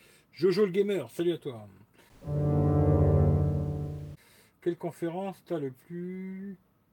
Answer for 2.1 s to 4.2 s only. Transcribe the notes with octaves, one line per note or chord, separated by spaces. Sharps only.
F#1 D#2 D3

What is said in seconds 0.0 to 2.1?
Jojo le gamer, salut à toi.